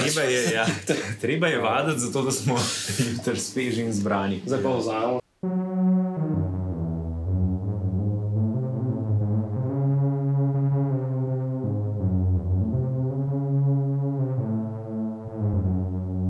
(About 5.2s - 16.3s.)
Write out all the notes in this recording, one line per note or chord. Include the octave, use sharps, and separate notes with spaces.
F#3
D#3
F#2
F#2
E2
F#2
G#2
F#2
F#2
G#2
A2
C3
A2
C3
A2
G#2
G#2
A2
G#2
C3
C#3
C#3
C#3
C3
C3
G#2
F#2
E2
F#2
A2
C3
C#3
C#3
C3
A2
A2
G#2
F#2
F#2